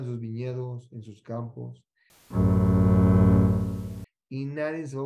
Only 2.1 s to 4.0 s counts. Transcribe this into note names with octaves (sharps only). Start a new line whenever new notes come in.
A1 F#2